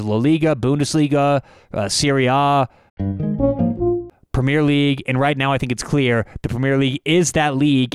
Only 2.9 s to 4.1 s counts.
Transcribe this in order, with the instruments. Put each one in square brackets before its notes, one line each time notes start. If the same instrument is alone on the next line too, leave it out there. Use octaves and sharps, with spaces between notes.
[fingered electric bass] G2
D#3 G#3
[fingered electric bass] A#1 [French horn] C#4
[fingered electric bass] G#2 F3 A#3
[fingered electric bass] A#1 [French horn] F4